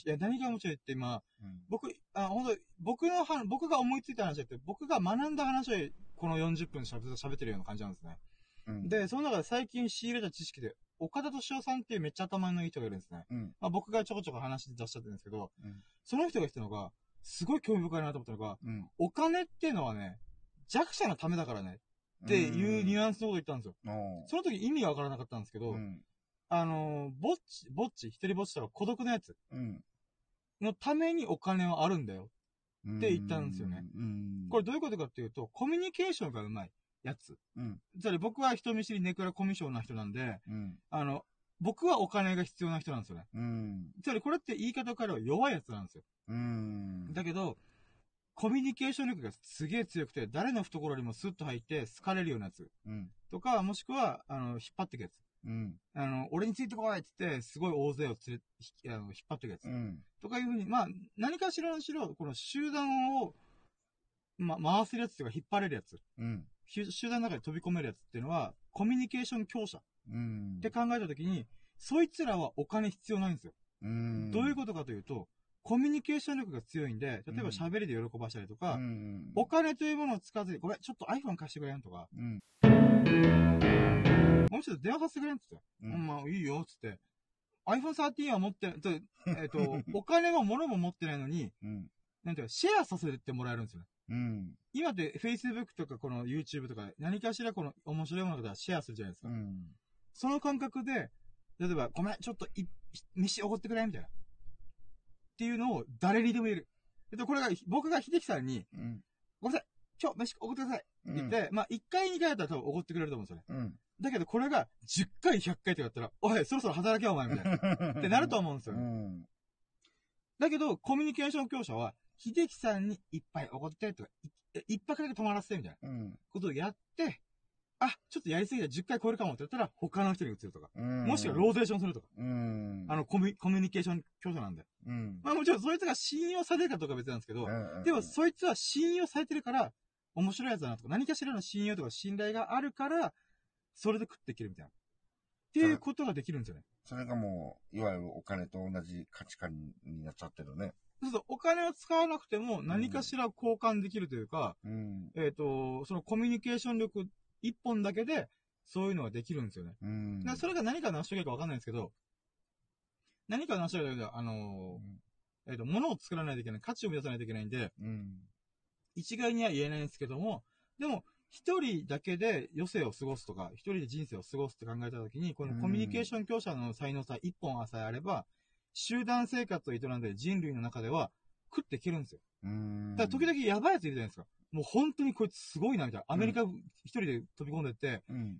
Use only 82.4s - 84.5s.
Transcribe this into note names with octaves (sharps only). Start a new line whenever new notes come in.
C#3 A3 B3
E3
E2
G#1 G2 C3
B1 E2 C#3 E3